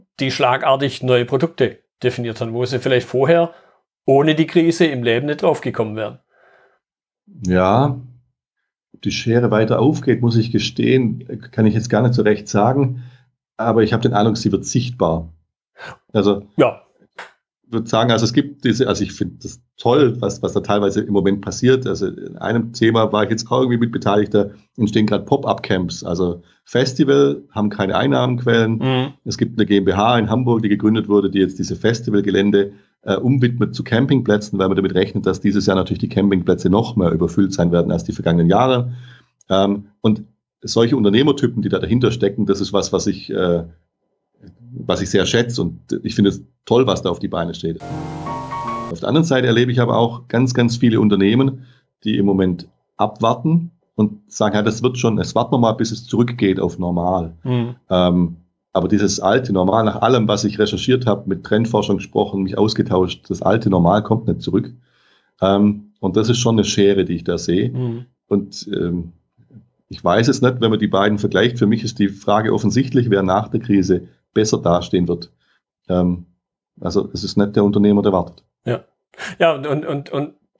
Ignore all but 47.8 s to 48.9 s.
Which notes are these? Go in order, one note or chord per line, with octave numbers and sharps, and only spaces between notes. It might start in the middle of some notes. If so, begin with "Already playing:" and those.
Already playing: F1 F5
F2 D#3
C2 A#5 C#6
A#5 C#6
A#2 C#6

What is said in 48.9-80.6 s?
Auf der anderen Seite erlebe ich aber auch ganz, ganz viele Unternehmen, die im Moment abwarten und sagen, ja, das wird schon, es warten wir mal, bis es zurückgeht auf normal. Mhm. Ähm, aber dieses alte Normal, nach allem, was ich recherchiert habe, mit Trendforschung gesprochen, mich ausgetauscht, das alte Normal kommt nicht zurück. Ähm, und das ist schon eine Schere, die ich da sehe. Mhm. Und ähm, ich weiß es nicht, wenn man die beiden vergleicht. Für mich ist die Frage offensichtlich, wer nach der Krise besser dastehen wird. Ähm, also es ist nicht der Unternehmer, der wartet. Ja. Ja, und, und, und,